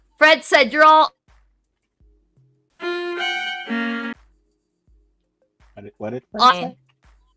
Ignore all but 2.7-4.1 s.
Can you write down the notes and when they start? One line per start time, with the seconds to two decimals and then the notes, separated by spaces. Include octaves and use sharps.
2.81 F4
3.17 F#5 G5
3.67 A#3 C#4